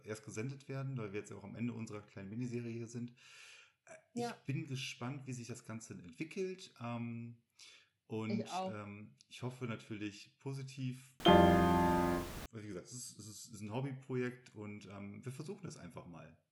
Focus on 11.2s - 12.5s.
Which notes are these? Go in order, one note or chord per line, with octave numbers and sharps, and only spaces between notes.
F2 E3 G3 F4 G7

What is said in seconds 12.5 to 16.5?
wie gesagt, es ist, es ist ein Hobbyprojekt und ähm, wir versuchen es einfach mal.